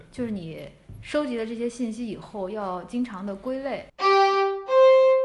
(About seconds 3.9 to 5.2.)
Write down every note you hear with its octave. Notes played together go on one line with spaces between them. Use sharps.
G4
C5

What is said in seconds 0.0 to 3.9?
就是你收集了这些信息以后，要经常的归类。